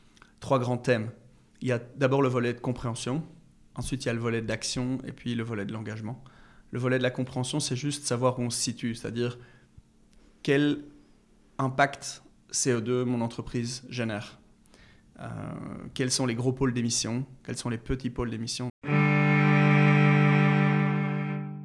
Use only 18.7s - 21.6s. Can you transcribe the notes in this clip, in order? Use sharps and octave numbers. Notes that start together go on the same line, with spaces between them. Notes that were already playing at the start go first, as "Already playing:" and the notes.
D3 G3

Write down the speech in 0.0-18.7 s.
trois grands thèmes. Il y a d'abord le volet de compréhension, ensuite il y a le volet d'action et puis le volet de l'engagement. Le volet de la compréhension c'est juste savoir où on se situe, c'est-à-dire quel impact CO2 mon entreprise génère. Euh, quels sont les gros pôles d'émission, quels sont les petits pôles d'émission.